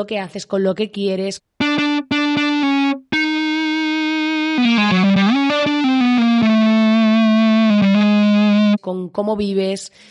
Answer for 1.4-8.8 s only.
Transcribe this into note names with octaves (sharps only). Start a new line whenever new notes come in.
D4
D4
D4
D4
C#4
D#4
B3
A#3
G#3
F#3
G3
G3
C#4
D4
D4
C4
B3
A#3
A3
G#3
G3
G#3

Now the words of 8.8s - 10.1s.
con cómo vives.